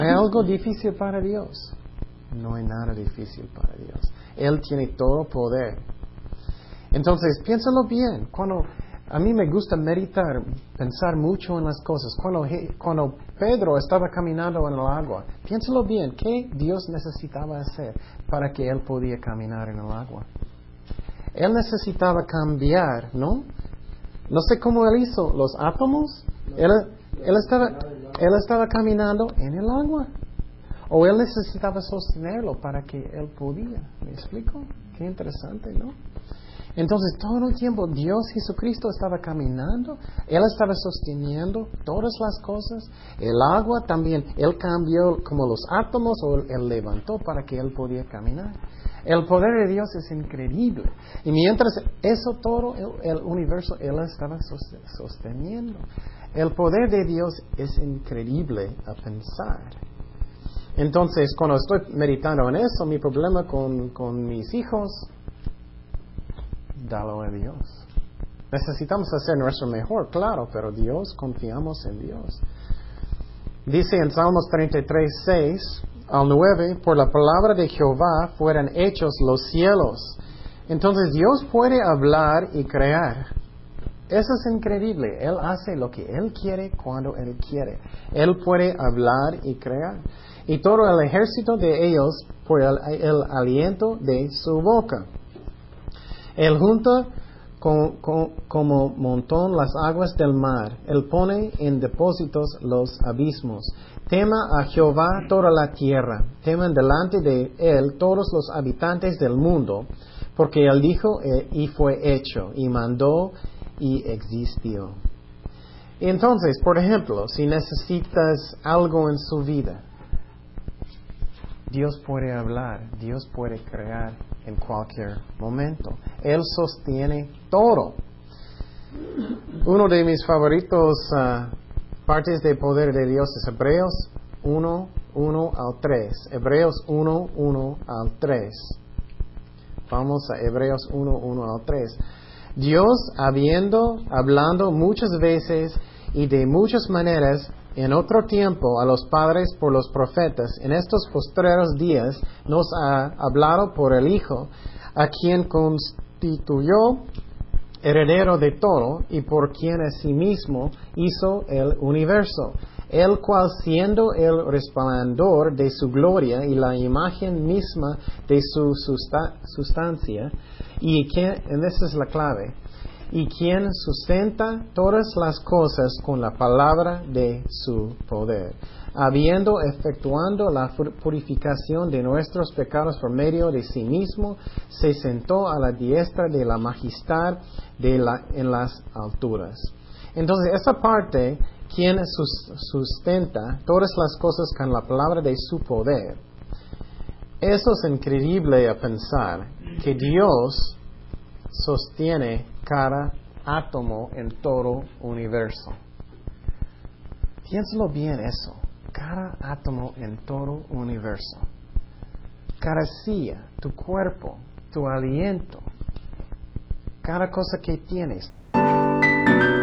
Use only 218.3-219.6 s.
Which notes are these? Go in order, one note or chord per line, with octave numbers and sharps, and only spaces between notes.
D3 G3 B3 D4 A5
B6
C3 F#3 B3 D4 A6
G6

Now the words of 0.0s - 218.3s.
¿hay algo difícil para Dios? No hay nada difícil para Dios. Él tiene todo poder. Entonces piénsalo bien. Cuando a mí me gusta meditar, pensar mucho en las cosas. Cuando, cuando Pedro estaba caminando en el agua, piénsalo bien, ¿qué Dios necesitaba hacer para que él podía caminar en el agua? Él necesitaba cambiar, ¿no? No sé cómo él hizo, los átomos. Él, él, estaba, él estaba caminando en el agua. O él necesitaba sostenerlo para que él podía. ¿Me explico? Qué interesante, ¿no? Entonces todo el tiempo Dios Jesucristo estaba caminando, Él estaba sosteniendo todas las cosas, el agua también, Él cambió como los átomos o Él levantó para que Él podía caminar. El poder de Dios es increíble. Y mientras eso todo, el, universo, Él estaba sosteniendo. El poder de Dios es increíble a pensar. Entonces, cuando estoy meditando en eso, mi problema con, con mis hijos, dalo a Dios. Necesitamos hacer nuestro mejor, claro, pero Dios, confiamos en Dios. Dice en Salmos 33, 6 al 9, por la palabra de Jehová fueran hechos los cielos. Entonces Dios puede hablar y crear. Eso es increíble. Él hace lo que Él quiere cuando Él quiere. Él puede hablar y crear. Y todo el ejército de ellos por el, aliento de su boca. Él junta como montón las aguas del mar. Él pone en depósitos los abismos. Tema a Jehová toda la tierra. Teman delante de él todos los habitantes del mundo. Porque él dijo eh, y fue hecho. Y mandó y existió. Entonces, por ejemplo, si necesitas algo en su vida, Dios puede hablar, Dios puede crear en cualquier momento. Él sostiene todo. Uno de mis favoritos uh, partes del poder de Dios es Hebreos 1, 1 al 3. Hebreos 1, 1 al 3. Vamos a Hebreos 1, 1 al 3. Dios, habiendo, hablando muchas veces y de muchas maneras en otro tiempo a los padres por los profetas, en estos postreros días nos ha hablado por el Hijo, a quien constituyó heredero de todo y por quien asimismo hizo el universo, el cual siendo el resplandor de su gloria y la imagen misma de su sustancia, y en esa es la clave, y quien sustenta todas las cosas con la palabra de su poder, habiendo efectuando la purificación de nuestros pecados por medio de sí mismo, se sentó a la diestra de la majestad de la, en las alturas. Entonces, esa parte, quien sustenta todas las cosas con la palabra de su poder, eso es increíble a pensar que Dios sostiene cada átomo en todo universo. Piénsalo bien eso. Cada átomo en todo universo. Cada silla, tu cuerpo, tu aliento, cada cosa que tienes,